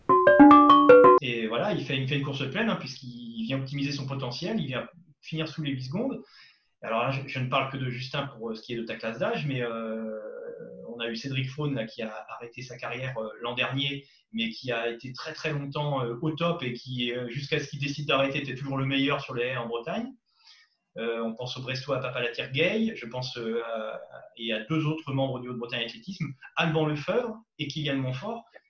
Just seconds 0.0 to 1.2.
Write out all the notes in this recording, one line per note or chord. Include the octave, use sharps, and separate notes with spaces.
F#4
D5
D4
D6
C#6
B4
F#4